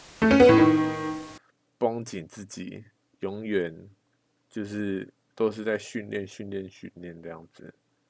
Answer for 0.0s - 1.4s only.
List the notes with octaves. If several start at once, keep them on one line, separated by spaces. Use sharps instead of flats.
A3
C#4
B3
A2
D#3